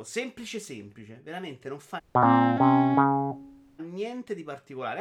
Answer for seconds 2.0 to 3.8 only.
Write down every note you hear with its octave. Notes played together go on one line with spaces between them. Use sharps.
B2
A#2 C4
C3 C#4
C#3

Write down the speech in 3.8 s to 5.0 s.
niente di particolare,